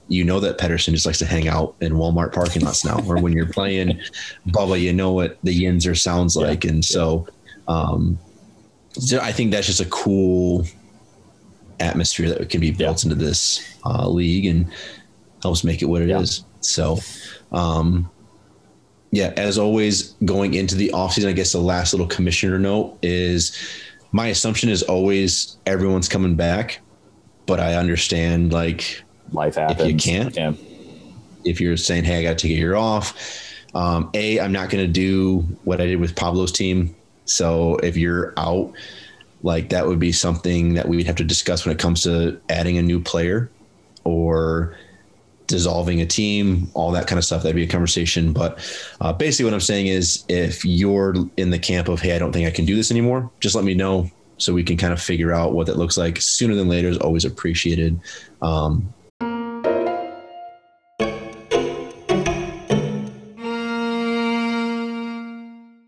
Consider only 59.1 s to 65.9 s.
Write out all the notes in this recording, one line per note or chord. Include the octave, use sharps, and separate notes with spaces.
A#3
E4 F4 A#4 C5 C#5 D#5
F5
A2 C#5 G5
C4 F4 G#4 A#4 B4
F#3 G3 E4 F#4
E4 F4 G#5 D#6
C#2 C3 A4
A#3 A#4